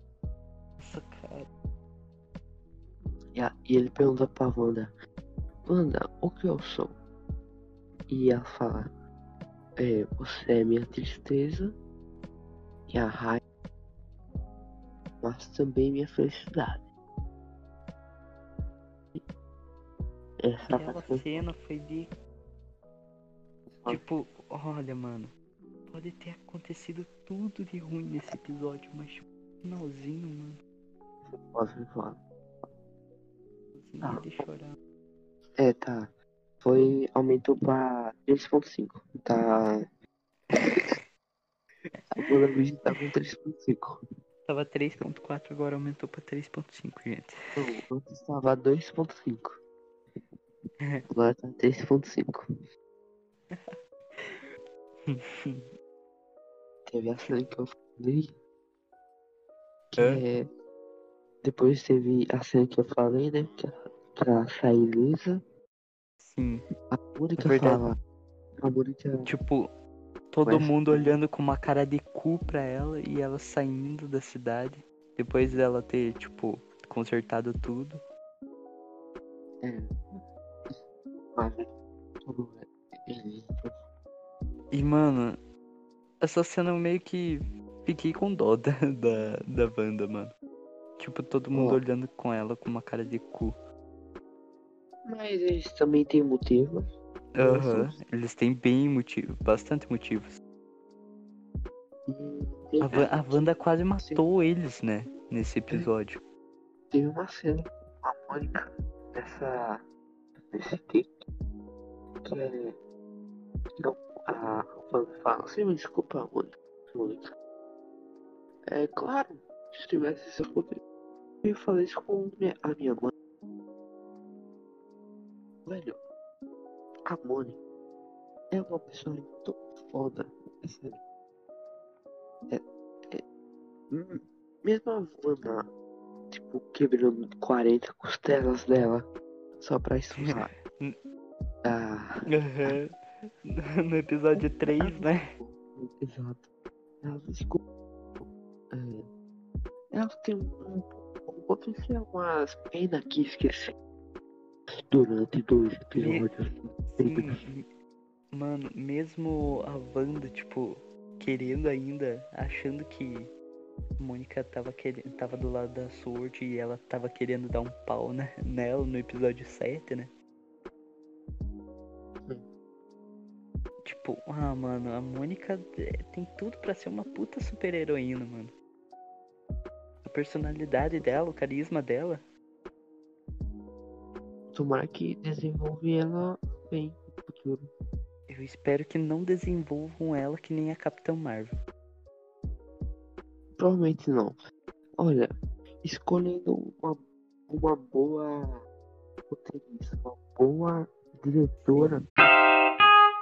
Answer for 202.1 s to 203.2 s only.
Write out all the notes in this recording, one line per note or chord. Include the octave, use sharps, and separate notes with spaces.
D#4 G4 C5 E5 F5
G#4